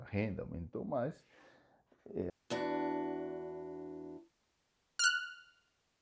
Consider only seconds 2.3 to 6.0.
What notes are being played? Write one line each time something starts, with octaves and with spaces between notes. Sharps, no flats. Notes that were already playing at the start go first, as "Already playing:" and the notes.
E2 D4 F#4
F6 F#6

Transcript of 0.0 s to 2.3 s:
a renda aumentou, mas eh,